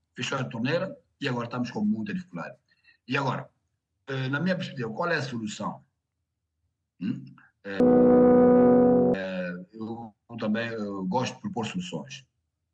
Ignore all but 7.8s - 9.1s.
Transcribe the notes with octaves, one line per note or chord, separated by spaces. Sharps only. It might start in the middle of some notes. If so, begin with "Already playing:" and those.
Already playing: G#2 D#3 F#3 B3
F#2 C#3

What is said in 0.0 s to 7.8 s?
fechou a torneira e agora estamos com muita dificuldade. E agora, uh, na minha perspectiva, qual é a solução? Hum?